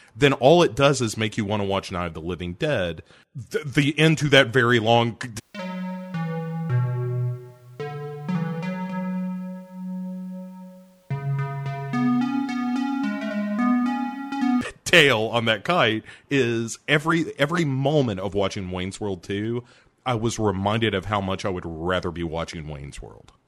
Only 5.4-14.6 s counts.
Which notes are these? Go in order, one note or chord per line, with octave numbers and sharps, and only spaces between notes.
G#3
F#3
E3
B2
D3
F#3
E3
F#3
F#3
C#3
C#3
C#3
B3
C#4
B3
C#4
G#3
A3
G#3
B3
C#4
C#4
B3